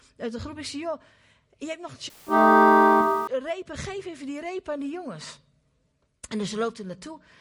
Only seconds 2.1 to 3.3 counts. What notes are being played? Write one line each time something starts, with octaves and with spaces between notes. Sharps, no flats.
A3 D#4 G4